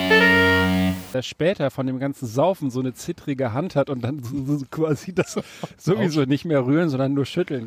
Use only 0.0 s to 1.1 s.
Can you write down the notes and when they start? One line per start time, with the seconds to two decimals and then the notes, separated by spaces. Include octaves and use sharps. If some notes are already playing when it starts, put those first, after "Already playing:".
Already playing: F#2
0.10 A4
0.21 A#4